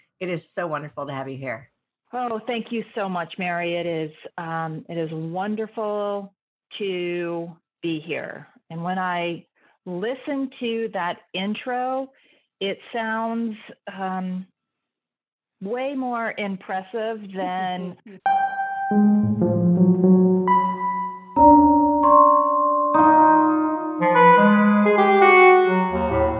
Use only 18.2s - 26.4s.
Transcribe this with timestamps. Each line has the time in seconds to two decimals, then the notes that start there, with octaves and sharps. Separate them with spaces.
18.26 G5
18.91 G#3
19.23 A2
19.42 F3
19.77 F#3
20.04 F#3
20.48 B5
21.36 C#4 D4 A#5
22.03 D5 C6 C#6
22.94 D#4 F4
24.01 F3
24.15 B4
24.37 G#3
24.85 G#4
24.98 G4
25.21 F#4
25.67 F#3
25.92 D#2
26.10 A2